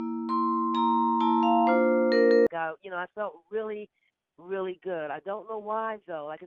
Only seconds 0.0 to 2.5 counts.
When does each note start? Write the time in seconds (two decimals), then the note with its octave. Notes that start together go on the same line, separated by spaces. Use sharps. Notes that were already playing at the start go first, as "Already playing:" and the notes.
Already playing: A#3 E4
0.29 A#3 E4 C6
0.74 A#3 E4 A#5
1.21 A#3 E4 A5
1.43 F5
1.67 A#3 D4 F4 C5
2.12 A#3 D4 F4 A#4
2.31 A#4